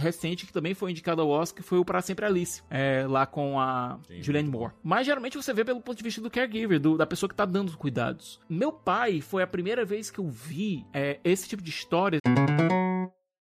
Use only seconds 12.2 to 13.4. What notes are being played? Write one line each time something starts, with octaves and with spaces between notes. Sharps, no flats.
B2
C#3
D3
E3
F#3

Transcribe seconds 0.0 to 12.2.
recente, que também foi indicado ao Oscar, que foi o Para Sempre Alice, é, lá com a Julianne Moore. Mas geralmente você vê pelo ponto de vista do caregiver, do- da pessoa que tá dando os cuidados. Meu pai foi a primeira vez que eu vi é, esse tipo de história